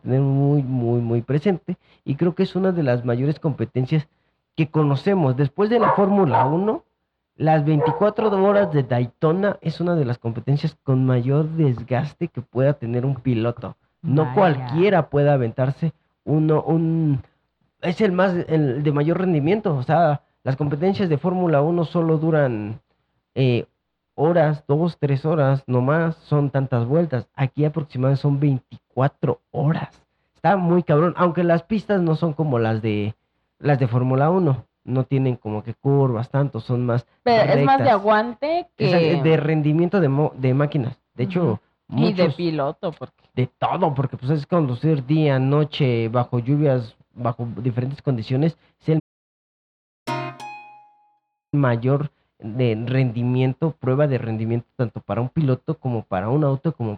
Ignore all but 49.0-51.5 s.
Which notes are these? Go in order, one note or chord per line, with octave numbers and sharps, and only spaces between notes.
C3 D#4 F4
G#5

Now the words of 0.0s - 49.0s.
tener muy, muy, muy presente. Y creo que es una de las mayores competencias que conocemos. Después de la Fórmula 1, las 24 horas de Daytona es una de las competencias con mayor desgaste que pueda tener un piloto. No Vaya. cualquiera puede aventarse uno, un... Es el más, el de mayor rendimiento. O sea, las competencias de Fórmula 1 solo duran eh, horas, dos, tres horas, no más, son tantas vueltas. Aquí aproximadamente son 24 horas. Está muy cabrón, aunque las pistas no son como las de las de Fórmula 1. No tienen como que curvas tanto, son más Pero es más de aguante que... de rendimiento de, mo- de máquinas. De hecho. Y de piloto, porque... de todo, porque pues es conducir día, noche, bajo lluvias, bajo diferentes condiciones, es el